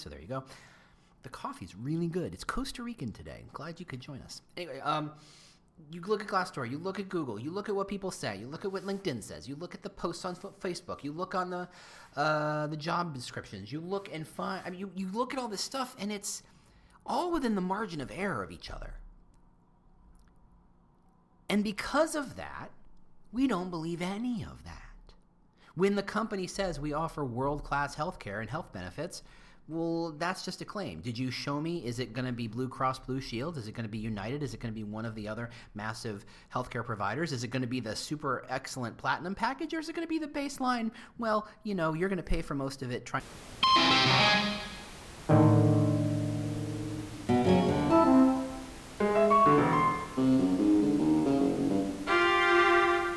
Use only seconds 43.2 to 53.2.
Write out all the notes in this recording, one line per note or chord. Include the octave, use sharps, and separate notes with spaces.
C6
E3 C4
G4 E5
C3 F#3
G#3
A2 D3 D#3
B2
C#3 F#3 C#5
D#2 D3
E4 A5
C4
G#3
E5
C#6
D3
E1
C6
C3
F#2
G#2
D3
D#2
C#3
F#1
F#1
G2
F4 G4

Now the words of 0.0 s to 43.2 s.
So there you go. The coffee's really good. It's Costa Rican today. glad you could join us. Anyway, um, you look at Glassdoor, you look at Google, you look at what people say, you look at what LinkedIn says, you look at the posts on Facebook, you look on the uh, the job descriptions, you look and find. I mean, you, you look at all this stuff, and it's all within the margin of error of each other. And because of that, we don't believe any of that. When the company says we offer world class healthcare and health benefits, well, that's just a claim. Did you show me? Is it going to be Blue Cross Blue Shield? Is it going to be United? Is it going to be one of the other massive healthcare providers? Is it going to be the super excellent platinum package or is it going to be the baseline, well, you know, you're going to pay for most of it, try